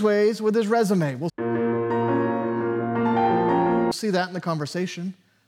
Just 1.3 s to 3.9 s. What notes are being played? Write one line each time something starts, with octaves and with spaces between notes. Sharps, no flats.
A#2
A#2
A#2
A#2 A#5
C#4
A#2
A#2
A#3
A#2
A#3 A#5
A5
A#2 G5
F3 A5
C#4 A#5
A#3